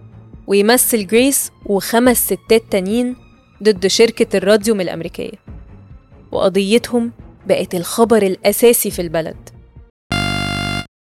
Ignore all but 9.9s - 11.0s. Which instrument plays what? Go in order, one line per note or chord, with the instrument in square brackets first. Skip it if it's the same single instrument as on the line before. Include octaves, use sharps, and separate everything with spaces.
[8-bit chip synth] G1 F5